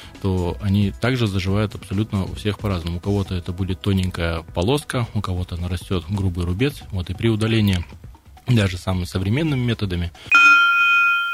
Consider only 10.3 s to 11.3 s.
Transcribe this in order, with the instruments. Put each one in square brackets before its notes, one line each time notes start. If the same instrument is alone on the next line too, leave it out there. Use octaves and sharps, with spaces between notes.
[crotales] F6 D#7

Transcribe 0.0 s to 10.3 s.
то они также заживают абсолютно у всех по-разному. У кого-то это будет тоненькая полоска, у кого-то нарастет грубый рубец. Вот, и при удалении даже самыми современными методами,